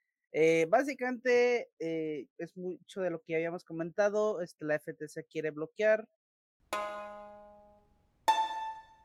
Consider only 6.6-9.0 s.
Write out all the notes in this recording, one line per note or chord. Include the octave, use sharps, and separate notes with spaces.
G#3
A5